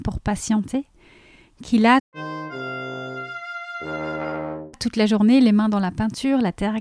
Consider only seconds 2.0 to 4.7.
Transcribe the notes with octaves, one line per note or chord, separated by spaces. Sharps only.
D#3 C5
C3 F5
D#2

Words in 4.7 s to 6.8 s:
toute la journée les mains dans la peinture, la terre